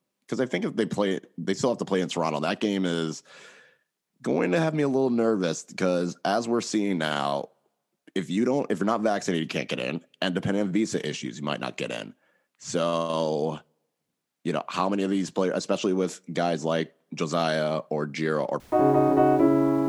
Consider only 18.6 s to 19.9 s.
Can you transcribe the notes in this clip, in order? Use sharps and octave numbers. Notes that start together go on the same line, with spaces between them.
D#4 F#4
C#3
D#4 F#4
C#3
D#4 F#4
C#3 C#4 E4